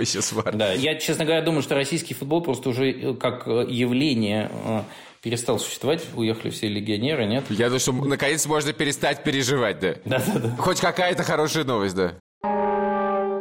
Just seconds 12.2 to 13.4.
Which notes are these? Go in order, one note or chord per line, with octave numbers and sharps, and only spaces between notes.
G#3 G4 D5 G#5 A#5